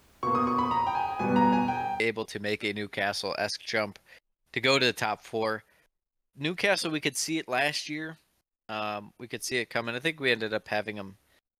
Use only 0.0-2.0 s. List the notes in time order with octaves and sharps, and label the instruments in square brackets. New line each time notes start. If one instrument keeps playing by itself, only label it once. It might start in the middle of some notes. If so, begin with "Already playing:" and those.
[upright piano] B2 A#3 C#6
D#6
C#6
B5
A#5
G5
G#5
B2 G3 B3 G#5
A#5
G#5
G5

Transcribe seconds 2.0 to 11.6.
able to make a Newcastle esque jump to go to the top four? Newcastle, we could see it last year. Um, we could see it coming. I think we ended up having them